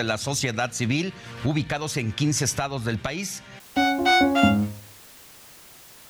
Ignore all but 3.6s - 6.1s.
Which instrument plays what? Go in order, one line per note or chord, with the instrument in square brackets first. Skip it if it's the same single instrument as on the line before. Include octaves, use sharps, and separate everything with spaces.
[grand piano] C#4 [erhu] F#5
[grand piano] F4
[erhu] F#5
[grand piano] C#4
[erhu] F5
[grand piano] G#2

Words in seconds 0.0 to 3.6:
de la sociedad civil ubicados en 15 estados del país